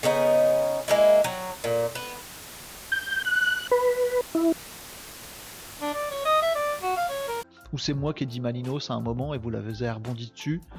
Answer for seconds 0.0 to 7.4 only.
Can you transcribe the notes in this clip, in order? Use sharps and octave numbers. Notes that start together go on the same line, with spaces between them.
C#3 B3 D#4 G#4
G#3 A#3 E4
F#3
A#2
B3
G6
F#6
B4
E4
D4
D5
C#5
D#5
E5
D5
F#4
F5
C#5
A#4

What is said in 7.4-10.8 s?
Ou c'est moi qui ai dit Malinos à un moment et vous l'avez rebondi dessus?